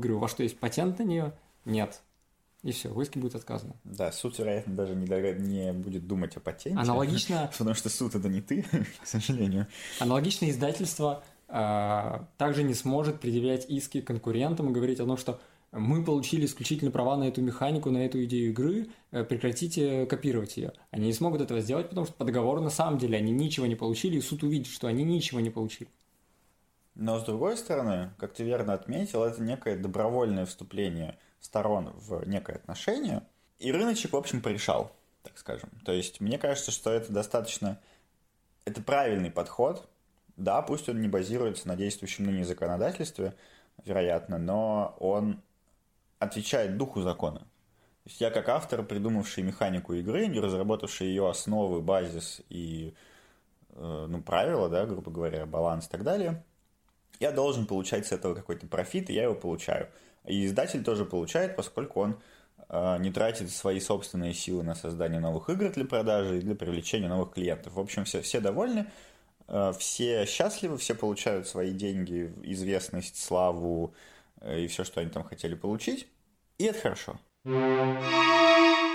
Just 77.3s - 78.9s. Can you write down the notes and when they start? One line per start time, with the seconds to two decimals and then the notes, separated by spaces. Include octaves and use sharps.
77.44 C3
77.98 E4 A#5 C#6 D#6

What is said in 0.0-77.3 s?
игры, у вас что, есть патент на нее? Нет. И все, в иске будет отказано. Да, суд, вероятно, даже не, не будет думать о патенте. Аналогично... Потому что суд это не ты, к сожалению. Аналогично издательство э, также не сможет предъявлять иски конкурентам и говорить о том, что мы получили исключительно права на эту механику, на эту идею игры, э, прекратите копировать ее. Они не смогут этого сделать, потому что по договору на самом деле они ничего не получили, и суд увидит, что они ничего не получили. Но с другой стороны, как ты верно отметил, это некое добровольное вступление сторон в некое отношение, и рыночек, в общем, порешал, так скажем. То есть мне кажется, что это достаточно... Это правильный подход, да, пусть он не базируется на действующем ныне законодательстве, вероятно, но он отвечает духу закона. То есть я как автор, придумавший механику игры, не разработавший ее основы, базис и э, ну, правила, да, грубо говоря, баланс и так далее, я должен получать с этого какой-то профит, и я его получаю. И издатель тоже получает, поскольку он э, не тратит свои собственные силы на создание новых игр для продажи и для привлечения новых клиентов. В общем, все, все довольны, э, все счастливы, все получают свои деньги, известность, славу, Э, и все, что они там хотели получить. И это хорошо,